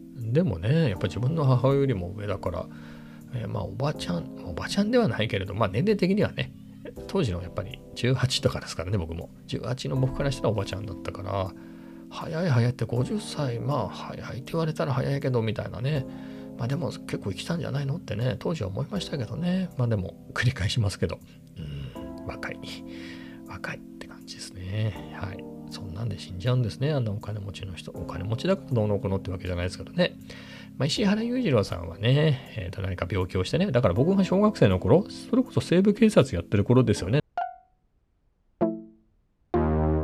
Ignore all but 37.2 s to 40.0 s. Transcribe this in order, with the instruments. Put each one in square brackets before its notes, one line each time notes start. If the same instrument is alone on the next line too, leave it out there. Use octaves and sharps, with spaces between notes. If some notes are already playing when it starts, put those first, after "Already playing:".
[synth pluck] F5 F#5
F3 A3 E4
[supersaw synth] D#2 [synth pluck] F4